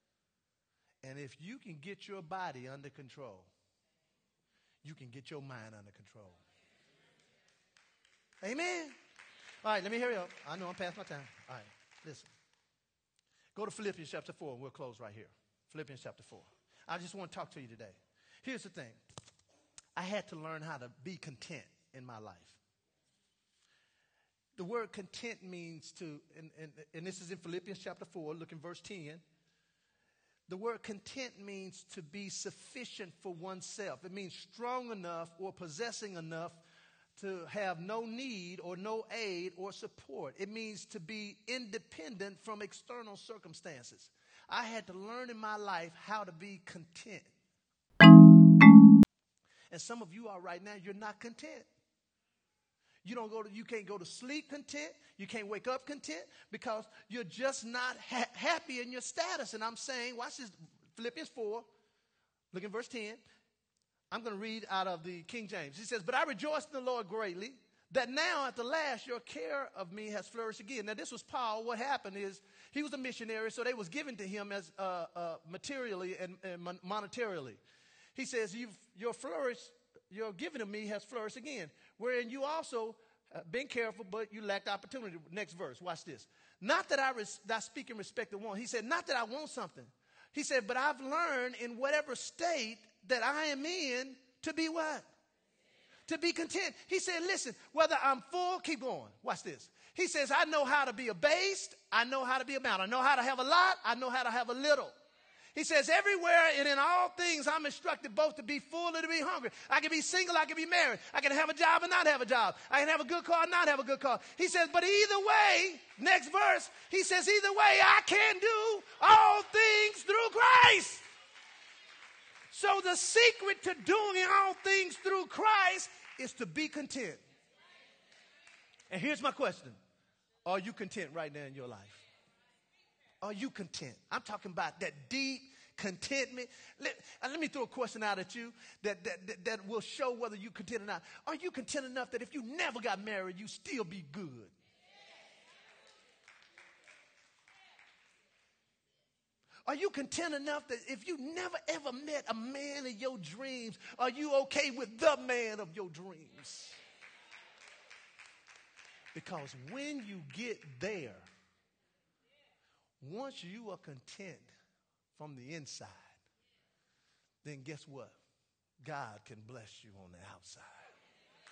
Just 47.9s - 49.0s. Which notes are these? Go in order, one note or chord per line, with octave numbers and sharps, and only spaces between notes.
E3 G#3 C4 D#4
G#3 A3 C#4